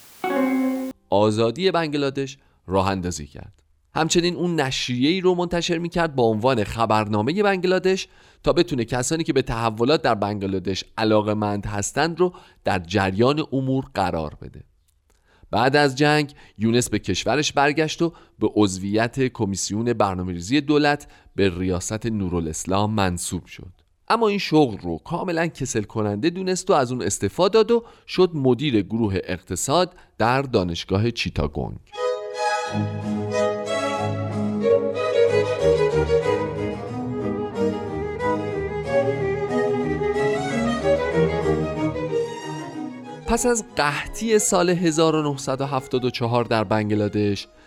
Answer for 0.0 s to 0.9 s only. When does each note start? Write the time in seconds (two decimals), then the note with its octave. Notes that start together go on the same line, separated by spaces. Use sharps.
0.24 F#4
0.30 C#4
0.36 C4